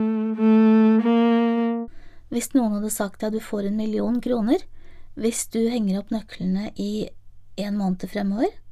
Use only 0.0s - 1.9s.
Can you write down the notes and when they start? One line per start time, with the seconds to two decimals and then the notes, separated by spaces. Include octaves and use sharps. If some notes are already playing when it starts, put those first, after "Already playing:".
Already playing: A3
0.36 A3
1.02 A#3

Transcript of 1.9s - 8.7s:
Hvis noen hadde sagt deg at du får en million kroner hvis du henger opp nøklene i en måned fremover,